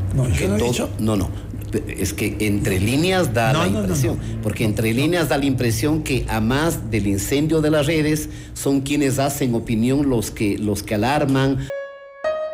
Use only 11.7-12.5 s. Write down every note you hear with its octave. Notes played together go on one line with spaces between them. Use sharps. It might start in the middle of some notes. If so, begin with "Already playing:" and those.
Already playing: C#5
D#5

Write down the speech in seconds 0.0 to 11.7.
No, no, no, no. Es que entre líneas da la impresión, porque entre líneas da la impresión que a más del incendio de las redes son quienes hacen opinión los que, los que alarman